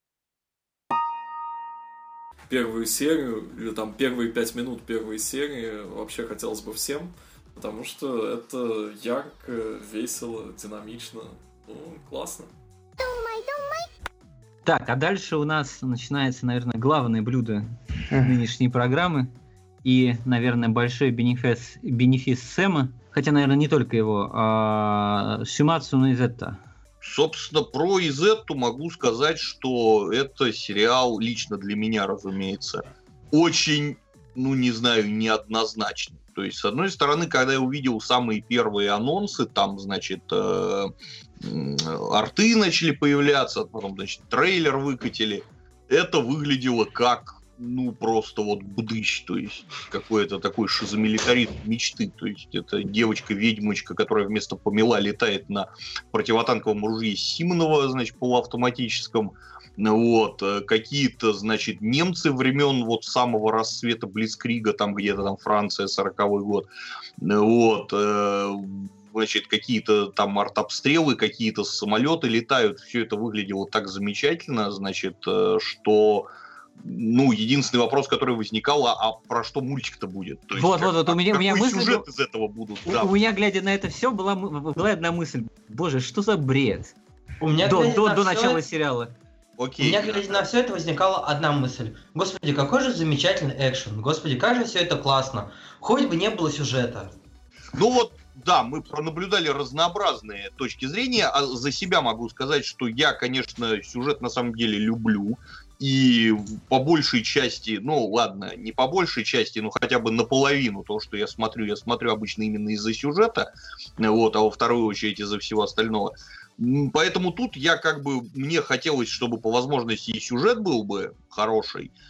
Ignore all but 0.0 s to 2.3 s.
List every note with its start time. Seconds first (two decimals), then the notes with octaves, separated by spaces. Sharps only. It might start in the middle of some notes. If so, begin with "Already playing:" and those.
0.90 A#5 D#6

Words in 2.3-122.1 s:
первую серию или там первые пять минут первой серии вообще хотелось бы всем, потому что это ярко, весело, динамично, ну, классно. Так, а дальше у нас начинается, наверное, главное блюдо нынешней программы и, наверное, большой бенефис, бенефис Сэма, хотя, наверное, не только его, а Сюмацу на Изетта. Собственно, про Изетту могу сказать, что это сериал лично для меня, разумеется, очень, ну, не знаю, неоднозначный. То есть, с одной стороны, когда я увидел самые первые анонсы, там, значит, э, арты начали появляться, потом, значит, трейлер выкатили, это выглядело как ну, просто вот бдыщ, то есть какой-то такой шизомилитаризм мечты, то есть это девочка-ведьмочка, которая вместо помела летает на противотанковом ружье Симонова, значит, полуавтоматическом, вот, э, какие-то, значит, немцы времен вот самого рассвета Блицкрига, там где-то там Франция, 40-й год, вот, э, значит, какие-то там артобстрелы, какие-то самолеты летают, все это выглядело так замечательно, значит, э, что ну, единственный вопрос, который возникал, а, а про что мультик-то будет? То вот, есть, вот, вот, у меня, у меня мысль... сюжет из этого будут? У, да. у меня, глядя на это все, была, была одна мысль. Боже, что за бред? У меня, до, до, до начала это... сериала. Окей. У меня, глядя на все это, возникала одна мысль. Господи, какой же замечательный экшен. Господи, как же все это классно. Хоть бы не было сюжета. Ну вот, да, мы пронаблюдали разнообразные точки зрения. А за себя могу сказать, что я, конечно, сюжет на самом деле люблю. И по большей части, ну ладно, не по большей части, но хотя бы наполовину то, что я смотрю, я смотрю обычно именно из-за сюжета, вот, а во вторую очередь из-за всего остального. Поэтому тут я как бы, мне хотелось, чтобы по возможности и сюжет был бы хороший,